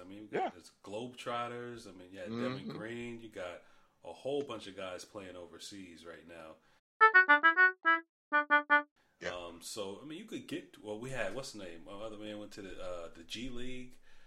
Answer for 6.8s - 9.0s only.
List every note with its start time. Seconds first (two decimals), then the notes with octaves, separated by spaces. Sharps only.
7.01 A4
7.15 F#4
7.29 D4
7.44 E4
7.57 F#4
7.86 E4
8.33 D4
8.51 D4
8.71 D4